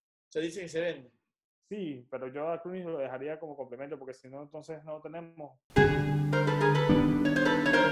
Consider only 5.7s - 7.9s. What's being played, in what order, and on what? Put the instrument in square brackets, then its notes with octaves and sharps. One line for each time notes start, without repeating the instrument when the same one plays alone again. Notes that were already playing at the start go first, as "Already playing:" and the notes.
[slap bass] D3 G3 C4 [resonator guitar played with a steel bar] F#4 G#4
[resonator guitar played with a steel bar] A#4 C5
A4 B4
G#4 A#4
A4 B4
[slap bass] D#3 G3 B3 D4
[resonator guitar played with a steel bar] C#5
C5
A4 B4
C#5
A#4 C5